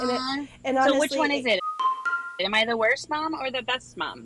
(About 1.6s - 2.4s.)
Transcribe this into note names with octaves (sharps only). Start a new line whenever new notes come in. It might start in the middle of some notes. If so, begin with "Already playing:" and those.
Already playing: D#6
C6
F6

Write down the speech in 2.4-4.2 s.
Am I the worst mom or the best mom?